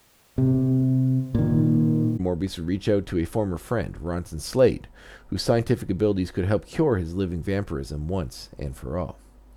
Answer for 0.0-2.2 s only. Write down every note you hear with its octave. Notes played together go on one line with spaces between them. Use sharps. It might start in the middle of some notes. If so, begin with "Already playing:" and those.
C3
A#2 D#3